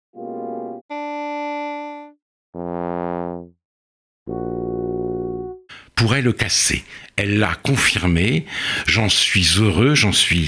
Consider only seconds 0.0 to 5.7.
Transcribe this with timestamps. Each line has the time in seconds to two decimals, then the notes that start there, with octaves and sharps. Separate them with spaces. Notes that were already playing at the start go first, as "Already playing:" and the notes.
0.16 B2 G#3 A#3 C#4 F4 G4
0.91 D4
2.55 F2
4.28 A#1 F#4